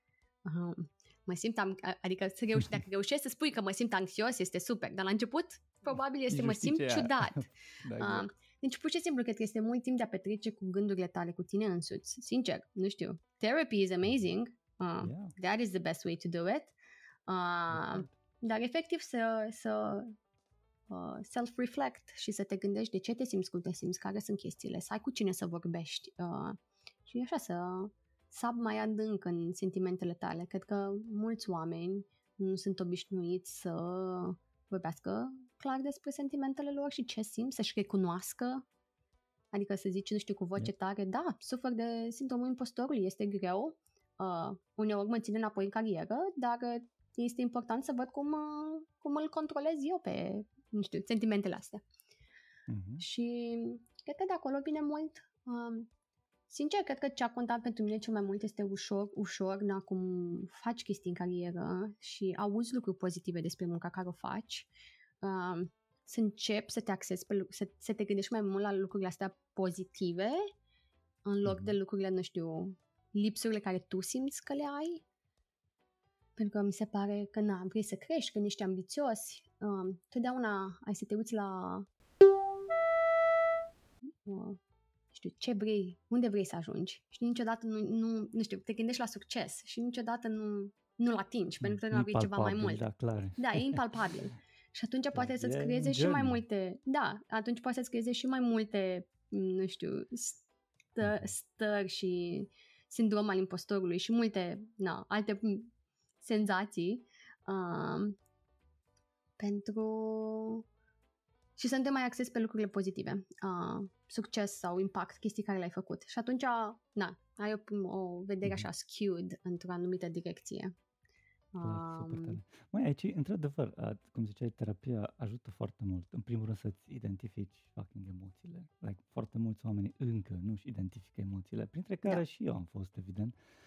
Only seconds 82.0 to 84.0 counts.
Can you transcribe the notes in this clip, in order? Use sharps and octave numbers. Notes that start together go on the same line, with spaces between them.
G4
E5